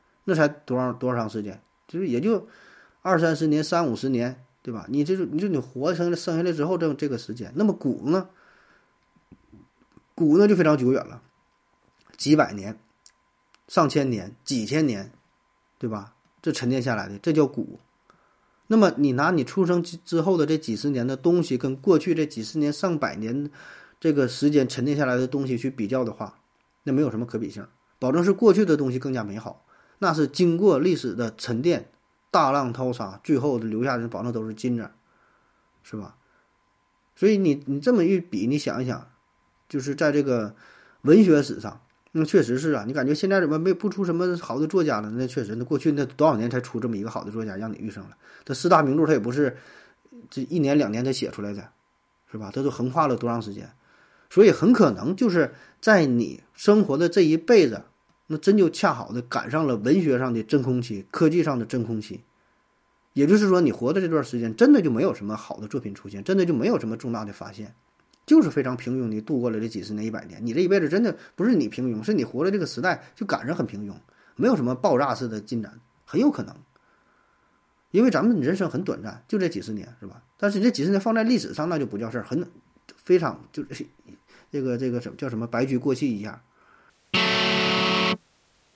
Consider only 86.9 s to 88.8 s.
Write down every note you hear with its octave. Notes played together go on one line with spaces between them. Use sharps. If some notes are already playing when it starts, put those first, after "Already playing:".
F#3 A3